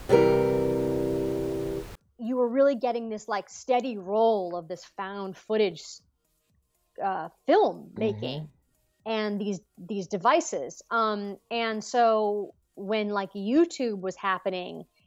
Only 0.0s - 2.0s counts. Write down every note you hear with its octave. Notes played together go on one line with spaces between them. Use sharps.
C3 E3 G3 A#4